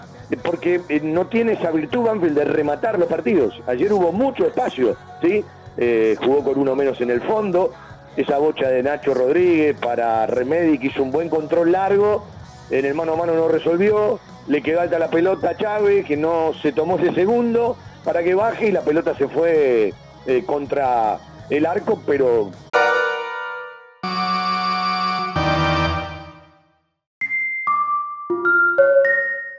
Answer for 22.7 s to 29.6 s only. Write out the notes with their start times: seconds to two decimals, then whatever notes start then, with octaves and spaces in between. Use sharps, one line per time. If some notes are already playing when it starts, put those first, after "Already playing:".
22.73 A#4 B4 D5 F#5 A#5
24.03 F#3 D6
25.36 E2 D#3 D5 G5
27.21 C7
27.67 D6
28.30 F4
28.45 F6
28.78 C#5
29.05 A#6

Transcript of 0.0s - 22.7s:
porque eh, no tiene esa virtud Banfield de rematar los partidos. Ayer hubo mucho espacio, ¿sí? Eh, jugó con uno menos en el fondo, esa bocha de Nacho Rodríguez para Remedi que hizo un buen control largo, en el mano a mano no resolvió, le quedó alta la pelota a Chávez que no se tomó ese segundo para que baje y la pelota se fue eh, contra el arco, pero